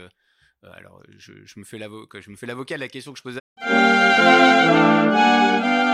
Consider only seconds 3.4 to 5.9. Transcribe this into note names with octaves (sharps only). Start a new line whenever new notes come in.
G3 A#3 C#4 F5 G5
F3 A3 C4
E3 A3 D4
G3 A#3 D4 F#5 G#5
B3 D4 F5 G5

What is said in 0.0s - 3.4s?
euh, alors, je, me fais l'avocat, je me fais l'avocat de la question que je posais